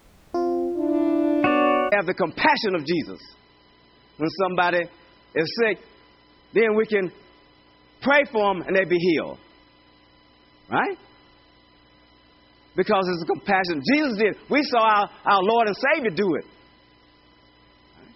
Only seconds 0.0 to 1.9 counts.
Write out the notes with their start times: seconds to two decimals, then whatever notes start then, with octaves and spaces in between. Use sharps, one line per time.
0.34 C4 F4
0.77 D4 E4
1.44 B3 F#4 C#5 D5